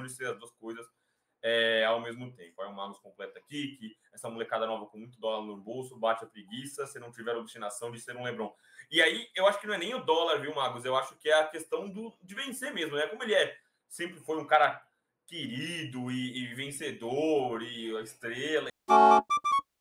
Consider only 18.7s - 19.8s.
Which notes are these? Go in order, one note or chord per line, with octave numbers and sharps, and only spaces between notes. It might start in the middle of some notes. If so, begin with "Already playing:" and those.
A3 C#4 F#4 D6
D6
D6
D6
C#6